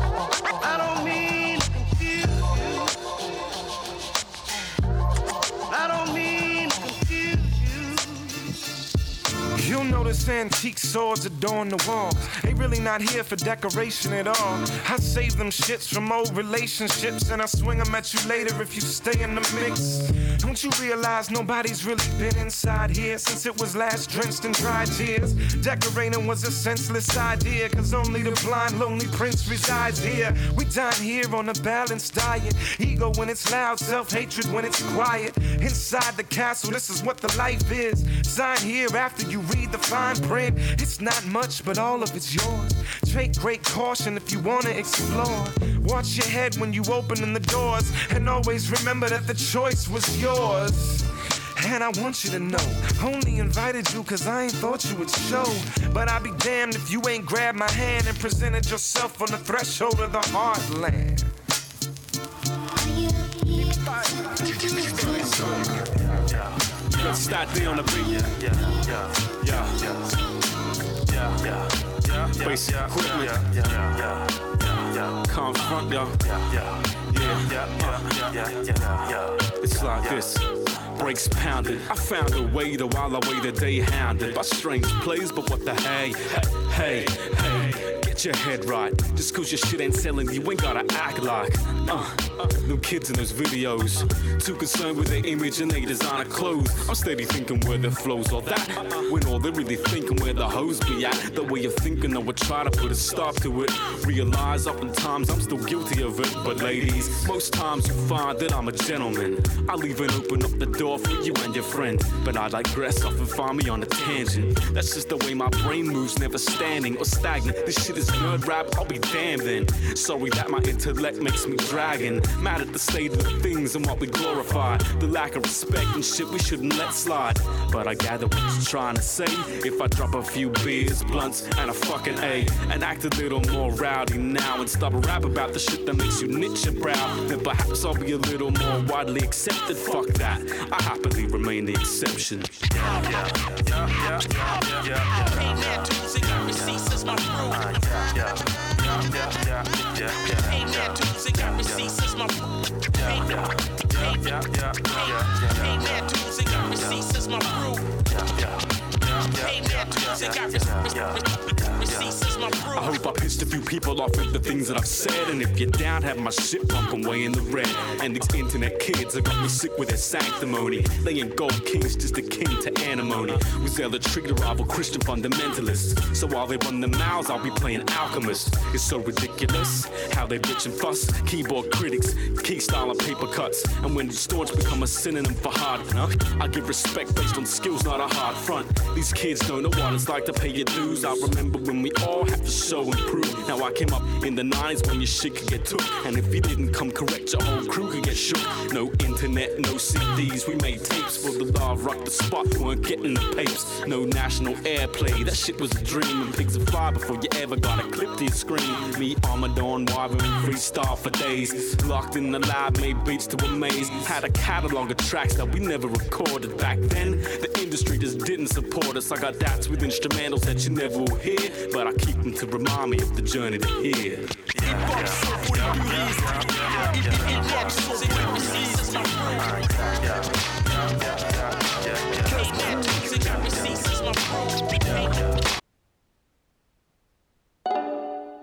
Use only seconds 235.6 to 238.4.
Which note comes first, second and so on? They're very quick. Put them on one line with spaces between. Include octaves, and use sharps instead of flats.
F#5 G#4 D4